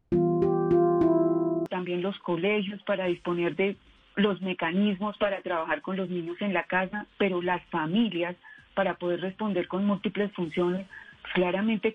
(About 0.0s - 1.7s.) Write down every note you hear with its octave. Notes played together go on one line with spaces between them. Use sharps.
E3 G3 B3 F4
G4
F4
E4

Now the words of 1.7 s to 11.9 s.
también los colegios para disponer de los mecanismos para trabajar con los niños en la casa, pero las familias para poder responder con múltiples funciones. Claramente